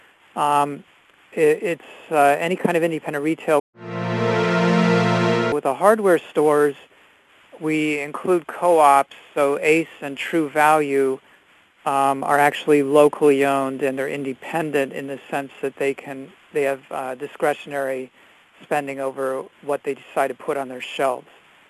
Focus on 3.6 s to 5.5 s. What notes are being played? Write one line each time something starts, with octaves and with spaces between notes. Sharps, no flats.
A#2 F3 A3 F4 A#4 E5